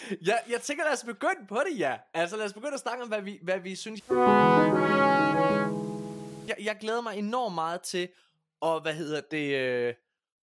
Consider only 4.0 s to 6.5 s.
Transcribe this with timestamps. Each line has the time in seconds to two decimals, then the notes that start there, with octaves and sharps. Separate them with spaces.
4.10 B3 F#4
4.26 G#3
4.41 E3
4.57 D#4
4.72 C#4 F#4
4.88 G#3
5.03 E3
5.19 D#4
5.34 E3 C#4
5.49 G#3